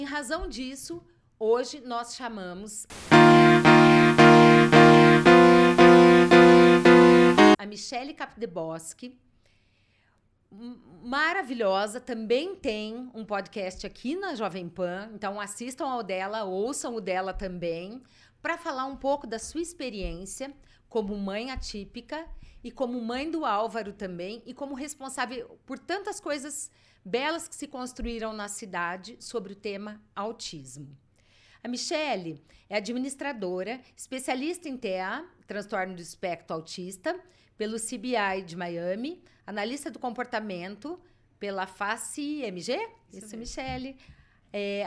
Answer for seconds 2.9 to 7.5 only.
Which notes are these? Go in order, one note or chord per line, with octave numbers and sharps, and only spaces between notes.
D#3 A#3 F4
D#3 A#3 F4
D#3 A#3 F4
D#3 A#3 F4
F3 B3 F4
F3 B3 F4
F3 B3 F4
F3 B3 F4
G#3 D#4 F#4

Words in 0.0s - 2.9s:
razão disso, hoje nós chamamos